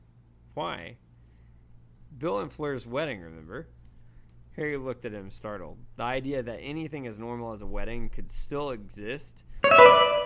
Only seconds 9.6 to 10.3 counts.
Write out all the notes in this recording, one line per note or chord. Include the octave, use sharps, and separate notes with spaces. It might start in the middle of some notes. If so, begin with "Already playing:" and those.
C#5
E5
B4
D5